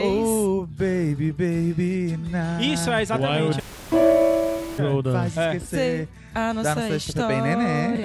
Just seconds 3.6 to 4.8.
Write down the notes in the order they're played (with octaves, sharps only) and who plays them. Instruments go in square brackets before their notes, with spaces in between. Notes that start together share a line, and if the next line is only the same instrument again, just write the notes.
[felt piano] E4 C#5 D5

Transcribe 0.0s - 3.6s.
Oh, baby, baby, now. Isso, é exatamente.